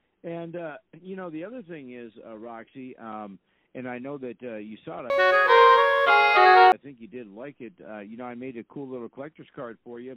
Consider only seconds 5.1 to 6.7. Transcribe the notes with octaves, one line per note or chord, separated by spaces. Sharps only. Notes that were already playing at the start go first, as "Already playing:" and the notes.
Already playing: C#5
F#4
G#4
A#4 C5
C#5
G#4 F5
F#4 D#5
G#4
A#4